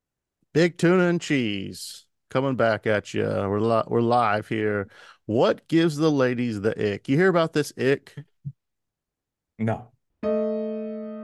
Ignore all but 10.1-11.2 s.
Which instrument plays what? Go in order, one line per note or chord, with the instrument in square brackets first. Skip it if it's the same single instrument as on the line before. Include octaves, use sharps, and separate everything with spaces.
[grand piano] A3 D#5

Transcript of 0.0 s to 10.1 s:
Big Tuna and Cheese, coming back at you. We're li- we're live here. What gives the ladies the ick? You hear about this ick, No,